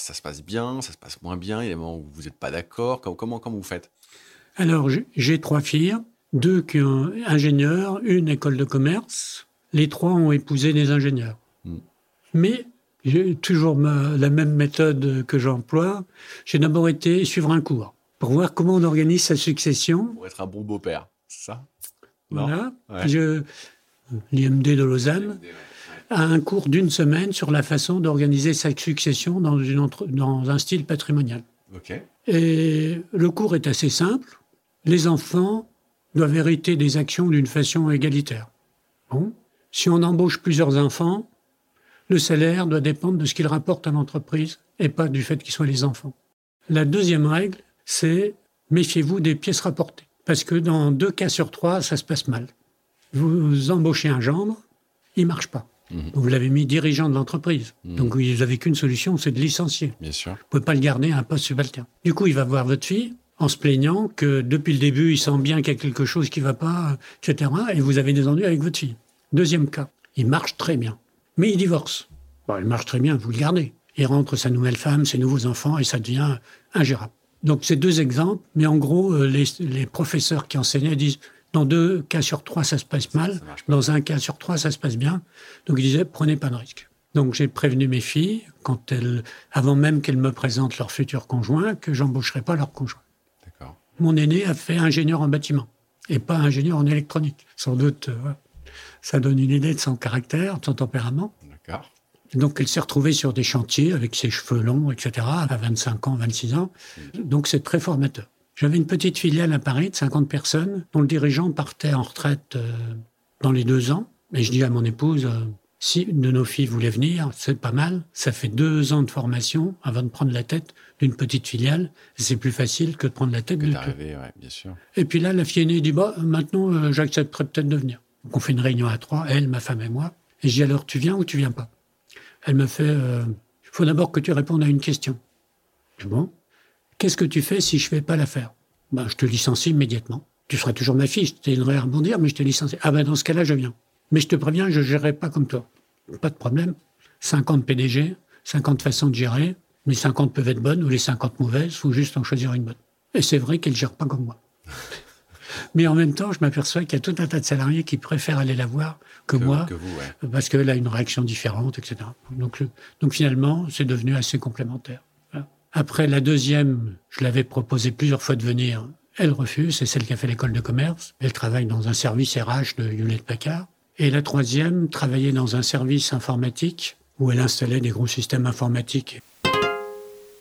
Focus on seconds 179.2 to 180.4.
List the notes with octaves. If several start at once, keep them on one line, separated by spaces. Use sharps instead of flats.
C5
G#4
F5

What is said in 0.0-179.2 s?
Ça se passe bien? Ça se passe moins bien? Il y a des moments où vous n'êtes pas d'accord? Comment, comment, vous faites? Alors, j'ai trois filles, deux qui sont ingénieurs, une école de commerce. Les trois ont épousé des ingénieurs. Hmm. Mais j'ai toujours la même méthode que j'emploie. J'ai d'abord été suivre un cours pour voir comment on organise sa succession. Pour être un bon beau-père, c'est ça Voilà. L'IMD de Lausanne à un cours d'une semaine sur la façon d'organiser sa succession dans, une dans un style patrimonial. Et le cours est assez simple. Les enfants doivent hériter des actions d'une façon égalitaire. Bon. Si on embauche plusieurs enfants, le salaire doit dépendre de ce qu'ils rapportent à l'entreprise et pas du fait qu'ils soient les enfants. La deuxième règle, c'est méfiez-vous des pièces rapportées. Parce que dans deux cas sur trois, ça se passe mal. Vous embauchez un gendre, il marche pas. Vous l'avez mis dirigeant de l'entreprise. Mhm. Donc, vous n'avez qu'une solution, c'est de licencier. Bien sûr. Vous ne pouvez pas le garder à un poste subalterne. Du coup, il va voir votre fille en se plaignant que depuis le début, il sent bien qu'il y a quelque chose qui ne va pas, etc. Et vous avez des ennuis avec votre fille. Deuxième cas, il marche très bien. Mais il divorce. Bon, il marche très bien, vous le gardez. Il rentre sa nouvelle femme, ses nouveaux enfants, et ça devient ingérable. Donc, c'est deux exemples, mais en gros, euh, les, les professeurs qui enseignaient disent Dans deux cas sur trois, ça se passe mal. Dans un cas sur trois, ça se passe bien. Donc il disait, prenez pas de risque. Donc j'ai prévenu mes filles, quand elles, avant même qu'elles me présentent leur futur conjoint, que j'embaucherai pas leur conjoint. Mon aîné a fait ingénieur en bâtiment et pas ingénieur en électronique. Sans doute, euh, ça donne une idée de son caractère, de son tempérament. D'accord. Donc elle s'est retrouvée sur des chantiers avec ses cheveux longs, etc., à 25 ans, 26 ans. Donc c'est très formateur. J'avais une petite filiale à Paris de 50 personnes dont le dirigeant partait en retraite euh, dans les deux ans. Et je dis à mon épouse, euh, si une de nos filles voulait venir, c'est pas mal. Ça fait deux ans de formation avant de prendre la tête d'une petite filiale. C'est plus facile que de prendre la tête de ouais, bien sûr. Et puis là, la fille aînée dit, bah, maintenant, euh, j'accepterais peut-être de venir. Donc on fait une réunion à trois, elle, ma femme et moi. Et je dis, alors, tu viens ou tu viens pas? Elle me fait, il faut d'abord que tu répondes à une question. bon, Qu'est-ce que tu fais si je fais pas l'affaire? Ben, je te licencie immédiatement. Tu seras toujours ma fille, je t'aiderai à rebondir, mais je te licencie. Ah ben, dans ce cas-là, je viens. Mais je te préviens, je ne gérerai pas comme toi. Pas de problème. 50 PDG, 50 façons de gérer. Les 50 peuvent être bonnes ou les 50 mauvaises, il faut juste en choisir une bonne. Et c'est vrai qu'elle ne gère pas comme moi. Mais en même temps, je m'aperçois qu'il y a tout un tas de salariés qui préfèrent aller la voir que, moi, parce qu'elle a une réaction différente, etc. Donc, donc finalement, c'est devenu assez complémentaire. Après la deuxième, je l'avais proposé plusieurs fois de venir. Elle refuse, c'est celle qui a fait l'école de commerce. Elle travaille dans un service RH de Hewlett Packard. Et la troisième travaillait dans un service informatique où elle installait des gros systèmes informatiques